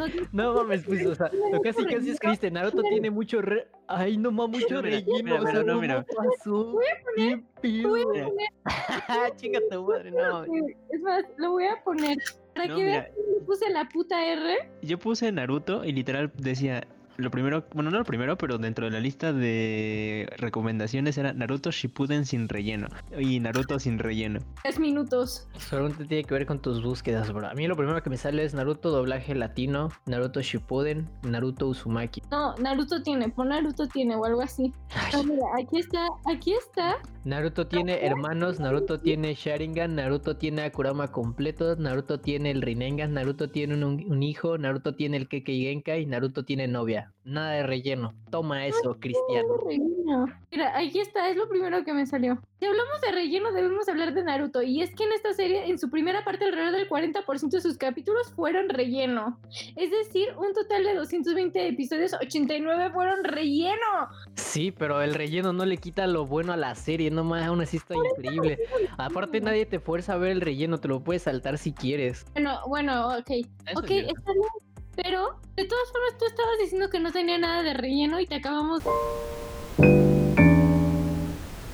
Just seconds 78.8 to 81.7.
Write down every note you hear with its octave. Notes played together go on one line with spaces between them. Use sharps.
A#4 D5 C6
D2 G3 B3 F4 D#7
E2 C#4 D4 A6 C#7 D7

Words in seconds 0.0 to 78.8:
episodios. No mames, pues, o sea, lo casi casi escribiste, Naruto tiene mucho re... Ay, no mames, mucho No, mira, relleno, mira, o sea, no, no, mira. pasó. ¿Qué pedo? Voy a poner, Chinga tu madre, no. es más, lo voy a poner para No, que le puse la puta R. Yo puse Naruto y literal decía, lo primero, bueno, no lo primero, pero dentro de la lista de recomendaciones era Naruto Shippuden sin relleno y Naruto sin relleno. Tres minutos. Solamente tiene que ver con tus búsquedas, bro. A mí lo primero que me sale es Naruto doblaje latino, Naruto Shippuden, Naruto Uzumaki. No, Naruto tiene, pon Naruto tiene o algo así. Ay, mira, aquí está, aquí está. Naruto tiene hermanos, Naruto tiene Sharingan, Naruto tiene Akurama completo, Naruto tiene el Rinnegan, Naruto tiene un, un hijo, Naruto tiene el Kekkei Genkai, Naruto tiene novia. Nada de relleno. Toma eso, Cristiano. Mira, aquí está, es lo primero que me salió. Si hablamos de relleno, debemos hablar de Naruto. Y es que en esta serie, en su primera parte, alrededor del 40% de sus capítulos fueron relleno. Es decir, un total de 220 episodios, 89 fueron relleno. Sí, pero el relleno no le quita lo bueno a la serie, no más, aún así está increíble. Aparte nadie te fuerza a ver el relleno, te lo puedes saltar si quieres. Bueno, bueno, ok. Eso ok, está bien. Pero De todas formas, tú estabas diciendo que no tenía nada de relleno y te acabamos